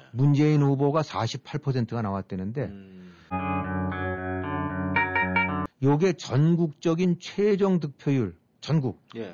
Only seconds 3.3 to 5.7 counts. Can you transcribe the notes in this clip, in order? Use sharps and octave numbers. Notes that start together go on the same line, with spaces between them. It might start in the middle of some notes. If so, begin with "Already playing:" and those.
Already playing: F#2 G#4
D3
F#2
F#3
F#2
D3
F#2
F#3 A#4
A#4
F#2
A#4
D3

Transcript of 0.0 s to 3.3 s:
문재인 후보가 48%가 나왔다는데 음.